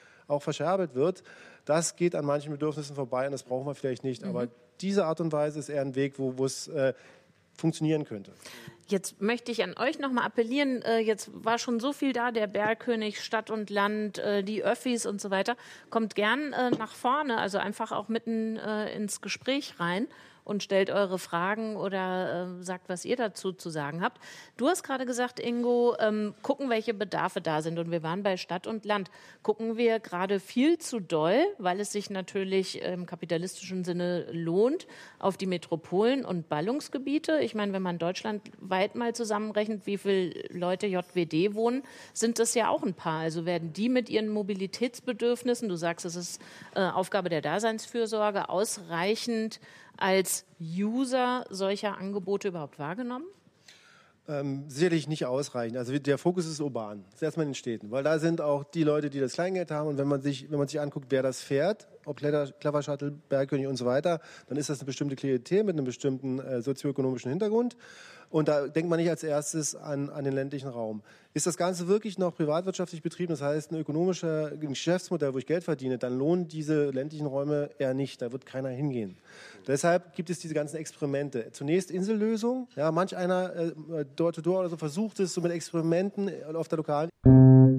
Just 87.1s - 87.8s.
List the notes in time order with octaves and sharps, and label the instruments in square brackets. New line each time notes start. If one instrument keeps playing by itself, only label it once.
[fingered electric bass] C3